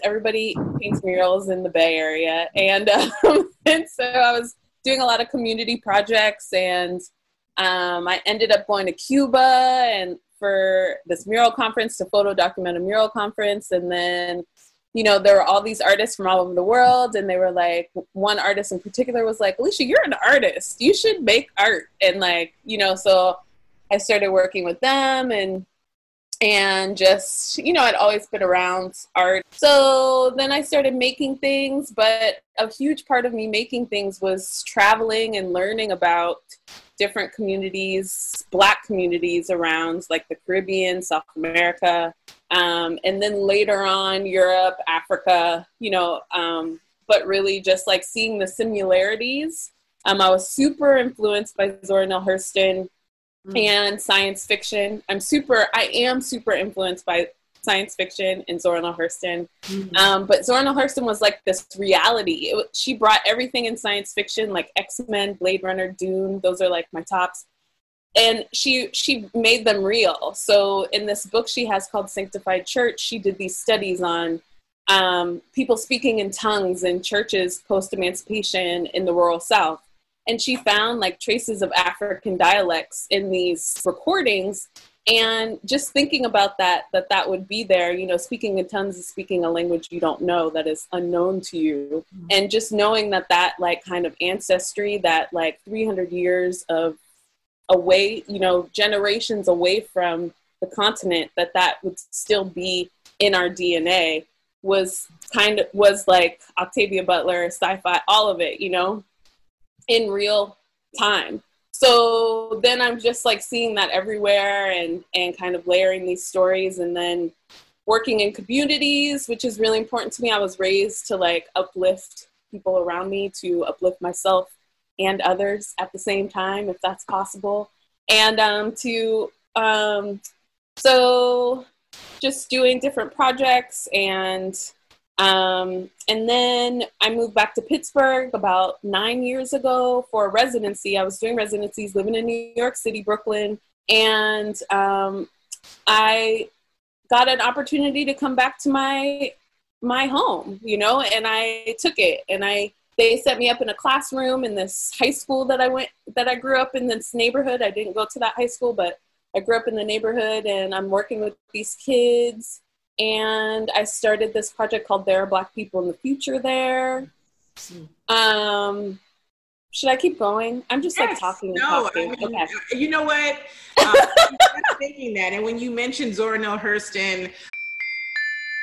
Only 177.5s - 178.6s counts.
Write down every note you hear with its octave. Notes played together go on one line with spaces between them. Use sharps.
D7
C7
A6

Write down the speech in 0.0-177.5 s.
Everybody paints murals in the Bay Area, and, um, and so I was doing a lot of community projects. And um, I ended up going to Cuba and for this mural conference to photo document a mural conference, and then you know, there were all these artists from all over the world, and they were like, one artist in particular was like, Alisha, you're an artist. You should make art. And like, you know, so I started working with them and and just you know i'd always been around art so then i started making things but a huge part of me making things was traveling and learning about different communities black communities around like the caribbean south america um, and then later on Europe, Africa, you know, um, but really just like seeing the similarities. Um, I was super influenced by Zora Neale Hurston mm. and science fiction. I'm super, I am super influenced by science fiction and Zora Neale Hurston. Mm-hmm. Um, but Zora Neale Hurston was like this reality. It, she brought everything in science fiction, like X Men, Blade Runner, Dune. Those are like my tops and she she made them real. So in this book she has called sanctified church she did these studies on um, people speaking in tongues in churches post emancipation in the rural south. And she found like traces of african dialects in these recordings. And just thinking about that that that would be there you know speaking in tongues is speaking a language you don't know that is unknown to you. Mm-hmm. and just knowing that that like kind of ancestry that like 300 years of away, you know, generations away from the continent, that that would still be in our DNA was kind of was like Octavia Butler, sci-fi, all of it, you know, in real time. So then I'm just like seeing that everywhere and and kind of layering these stories and then working in communities, which is really important to me. I was raised to like uplift people around me, to uplift myself and others at the same time, if that's possible. And um, to, um, so just doing different projects and um, and then I moved back to Pittsburgh about nine years ago for a residency. I was doing residencies living in New York City, Brooklyn, and um, I got an opportunity to come back to my my home, you know, and I took it and I they set me up in a classroom in this high school that I went that I grew up in this neighborhood. I didn't go to that high school, but I grew up in the neighborhood and I'm working with these kids and I started this project called There Are Black People in the Future there. Um should I keep going? I'm just yes, like talking and no, talking. I mean, okay. You know what? Uh, I'm thinking that. And when you mentioned Zora Neale Hurston,